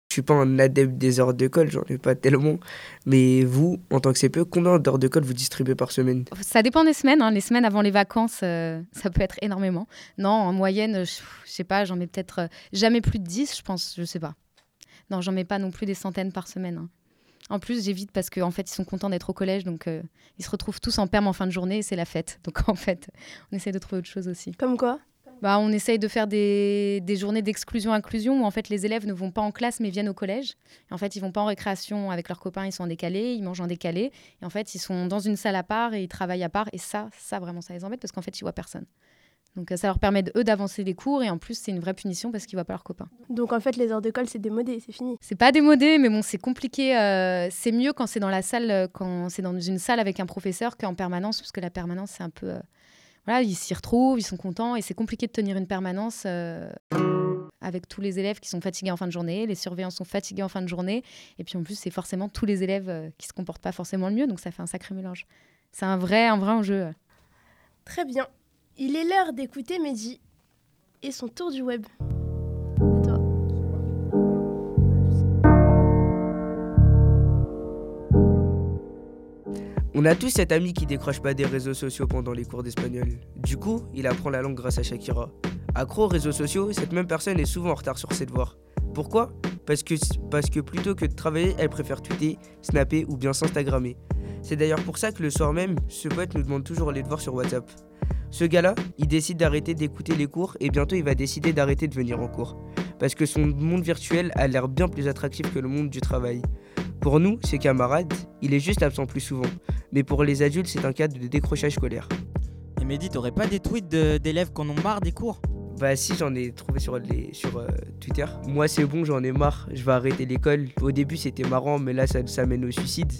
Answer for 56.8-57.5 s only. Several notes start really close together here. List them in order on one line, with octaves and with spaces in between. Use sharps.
D#3 F3 F#3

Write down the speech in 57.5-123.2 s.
avec tous les élèves qui sont fatigués en fin de journée, les surveillants sont fatigués en fin de journée, et puis en plus, c'est forcément tous les élèves euh, qui se comportent pas forcément le mieux, donc ça fait un sacré mélange. C'est un vrai, un vrai enjeu. Très bien. Il est l'heure d'écouter Mehdi et son tour du web. On a tous cet ami qui décroche pas des réseaux sociaux pendant les cours d'espagnol. Du coup, il apprend la langue grâce à Shakira. Accro aux réseaux sociaux, cette même personne est souvent en retard sur ses devoirs. Pourquoi? Parce que, plutôt que de travailler, elle préfère tweeter, snapper ou bien s'instagrammer. C'est d'ailleurs pour ça que le soir même, ce pote nous demande toujours les devoirs sur WhatsApp. Ce gars-là, il décide d'arrêter d'écouter les cours et bientôt il va décider d'arrêter de venir en cours. Parce que son monde virtuel a l'air bien plus attractif que le monde du travail. Pour nous, ses camarades, il est juste absent plus souvent. Mais pour les adultes, c'est un cas de décrochage scolaire. Et Mehdi, t'aurais pas des tweets de- d'élèves qu'on en ont marre des cours? Bah si, j'en ai trouvé sur, les, sur euh, Twitter. Moi c'est bon, j'en ai marre, je vais arrêter l'école. Au début c'était marrant, mais là ça, ça mène au suicide.